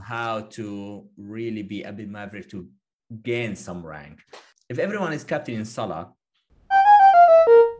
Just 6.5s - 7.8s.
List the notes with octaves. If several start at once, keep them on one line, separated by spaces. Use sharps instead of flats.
G5
G#5
G5
F5
E5
A#4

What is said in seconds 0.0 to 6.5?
how to really be a bit maverick to gain some rank. If everyone is captain in Salah,